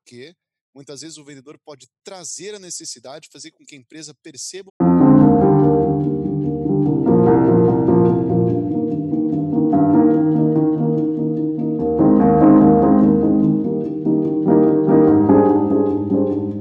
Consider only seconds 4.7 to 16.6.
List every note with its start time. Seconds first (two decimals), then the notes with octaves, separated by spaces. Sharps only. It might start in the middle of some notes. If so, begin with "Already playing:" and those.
4.80 F2
5.00 D3 G#3 C4
5.21 D#2
5.41 D3 G3
5.62 D#2
5.83 D3 G3
6.03 D#2
6.24 D3 G3
6.44 D#2
6.65 D3 G3
6.85 C2
7.06 A#2 F3 A#3
7.26 C2
7.47 A#2 F3 A#3
7.67 C2
7.88 A#2 F3 A#3
8.08 C2
8.29 A#2 F3 A#3
8.49 G2
8.70 D#3 A#3
8.91 G2
9.11 D#3 A#3
9.32 G2
9.52 D#3 A#3
9.73 G2
9.93 D#3 A#3
10.14 D#3
10.35 A#3 D#4
10.55 D#3
10.76 A#3 D#4
10.96 D#3
11.17 A#3 D#4
11.37 D#3
11.58 A#3 D#4
11.79 D#2
11.99 D#3 G#3 C4 D#4
12.20 D#2
12.40 D#3 G#3 C4 D#4
12.61 D#2
12.81 D#3 G#3 C4 D#4
13.02 D#2
13.22 D#3 G#3 C4 D#4
13.42 D#3
13.63 G3 A#3 D#4
13.84 D#3
14.05 G3 A#3 D#4
14.25 D#3
14.46 G3 A#3 D#4
14.66 D#3
14.87 G3 A#3 D#4
15.07 G#2
15.28 G3 D4 G#4 C5
15.48 G#2
15.69 G3 D4 G#4 C5
15.90 G#2
16.10 G3 D4 G#4 C5
16.31 G#2